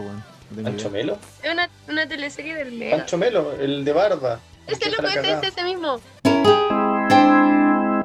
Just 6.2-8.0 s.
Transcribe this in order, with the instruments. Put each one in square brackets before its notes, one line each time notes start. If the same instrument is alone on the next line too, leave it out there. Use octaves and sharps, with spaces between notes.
[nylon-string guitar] C#4 E4 A#4
G4 G#4
[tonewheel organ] G#3 C4 E4
[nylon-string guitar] D4 C5 G5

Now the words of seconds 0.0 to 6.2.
weón. Pancho idea. Melo. Es una, una teleserie del Mega. Pancho Melo, el de barba. Ese que loco, ese es ese mismo.